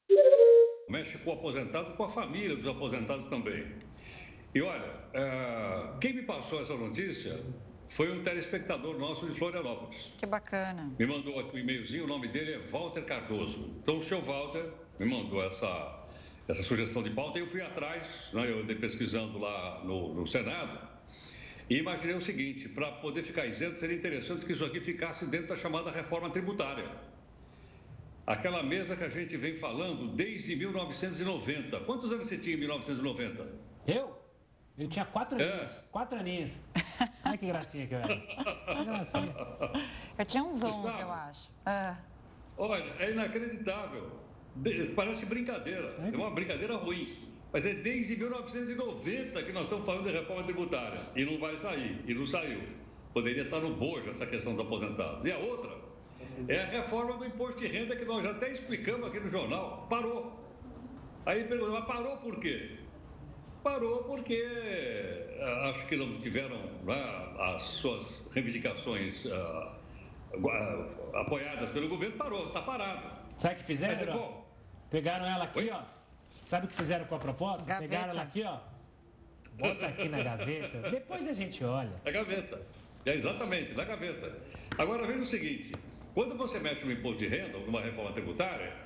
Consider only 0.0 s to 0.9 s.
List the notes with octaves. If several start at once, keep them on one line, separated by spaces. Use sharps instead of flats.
G4
D5
C5
C#5
A#4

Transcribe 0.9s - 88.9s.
Mexe com o aposentado, com a família dos aposentados também. E olha, uh, quem me passou essa notícia foi um telespectador nosso de Florianópolis. Que bacana. Me mandou aqui um e-mailzinho, o nome dele é Walter Cardoso. Então, o senhor Walter me mandou essa, essa sugestão de pauta e eu fui atrás, né, eu andei pesquisando lá no, no Senado e imaginei o seguinte: para poder ficar isento, seria interessante que isso aqui ficasse dentro da chamada reforma tributária. Aquela mesa que a gente vem falando desde 1990. Quantos anos você tinha em 1990? Eu? Eu tinha quatro é. aninhos. Quatro aninhos. Ai, que gracinha que eu era. Que gracinha. Eu tinha uns 11, Gustavo, eu acho. É. Olha, é inacreditável. Parece brincadeira. É uma brincadeira ruim. Mas é desde 1990 que nós estamos falando de reforma tributária. E não vai sair. E não saiu. Poderia estar no bojo essa questão dos aposentados. E a outra é a reforma do imposto de renda que nós já até explicamos aqui no jornal. Parou. Aí pergunta, mas parou por quê? Parou porque eh, acho que não tiveram né, as suas reivindicações uh, apoiadas pelo governo, parou, está parado. Sabe o que fizeram? Mas, é bom. Pegaram ela aqui, Oi? ó. Sabe o que fizeram com a proposta? Gaveta. Pegaram ela aqui, ó. Bota aqui na gaveta. Depois a gente olha. Na gaveta. É exatamente, na gaveta. Agora veja o seguinte: quando você mexe no imposto de renda, numa reforma tributária,